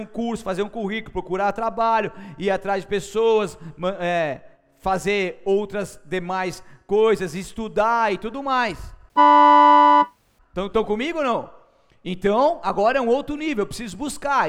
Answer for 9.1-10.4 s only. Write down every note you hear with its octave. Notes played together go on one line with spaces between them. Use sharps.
D4 B5